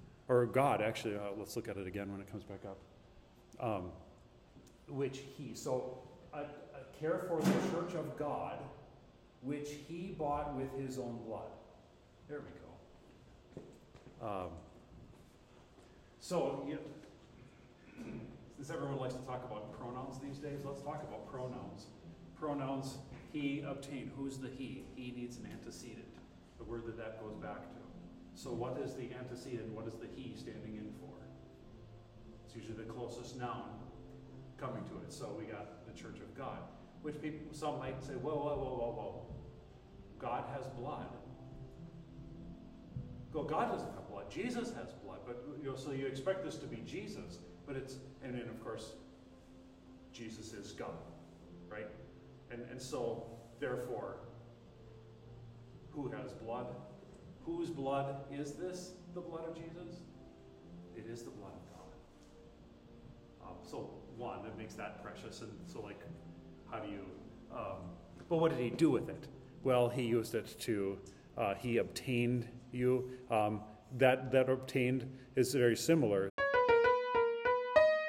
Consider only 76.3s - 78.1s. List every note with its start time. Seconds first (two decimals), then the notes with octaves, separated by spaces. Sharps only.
76.38 C#5
76.54 B4
76.69 A#4
76.84 B4
77.15 A#4
77.45 B4
77.76 D#5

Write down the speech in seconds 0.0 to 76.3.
or God, actually. Uh, let's look at it again when it comes back up. Um, which he, so a, a care for the church of God, which he bought with his own blood. There we go. Um, so, since everyone likes to talk about pronouns these days, let's talk about pronouns. Pronouns, he obtained. Who's the he? He needs an antecedent, the word that that goes back to. So, what is the antecedent? What is the he standing in for? It's usually the closest noun coming to it. So, we got the church of God, which people, some might say, whoa, whoa, whoa, whoa, whoa. God has blood. Well, God doesn't have blood. Jesus has blood, but you know, so you expect this to be Jesus, but it's and then of course, Jesus is God, right? And and so therefore, who has blood? Whose blood is this? The blood of Jesus? It is the blood of God. Um, so one, it makes that precious, and so like, how do you? Um, but what did he do with it? Well, he used it to. Uh, he obtained you. Um, that that obtained is very similar.